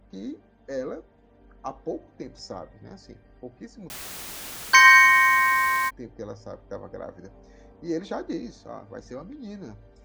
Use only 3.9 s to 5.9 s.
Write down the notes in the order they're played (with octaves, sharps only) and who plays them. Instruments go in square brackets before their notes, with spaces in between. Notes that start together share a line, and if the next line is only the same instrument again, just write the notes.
[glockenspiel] C6 G6 A#6 C#7